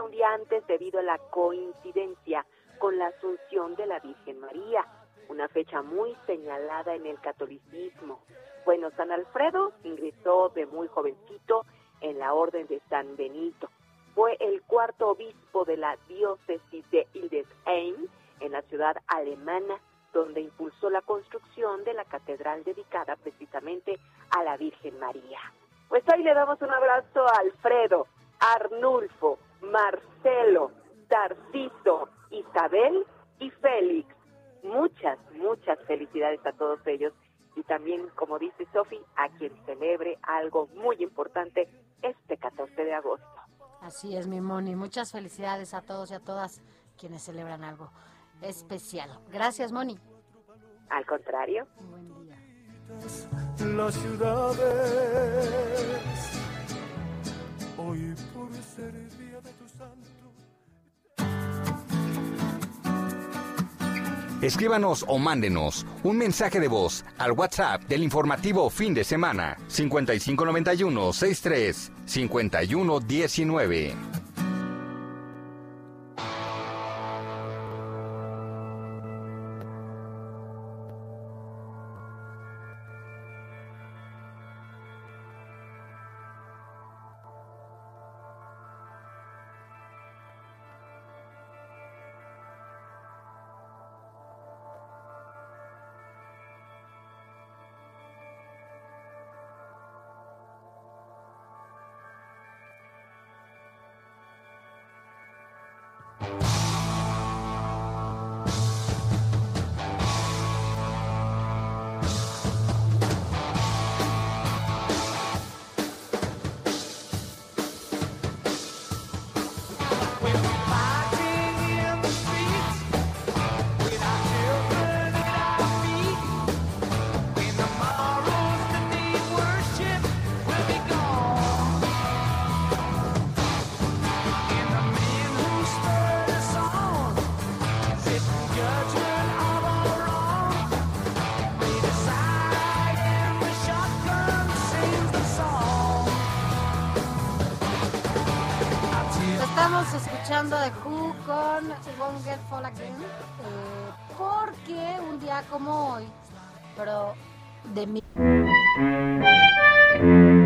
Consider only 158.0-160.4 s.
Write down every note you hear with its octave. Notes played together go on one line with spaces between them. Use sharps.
E2
B5
C#3
G5
D5
F2